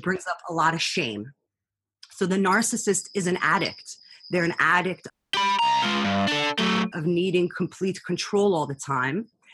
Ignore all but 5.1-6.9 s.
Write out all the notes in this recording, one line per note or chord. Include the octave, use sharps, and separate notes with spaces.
G4 B5
C2 A#5
G#3 F4
G2
D4 A4
F#3 A3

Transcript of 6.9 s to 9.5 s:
of needing complete control all the time.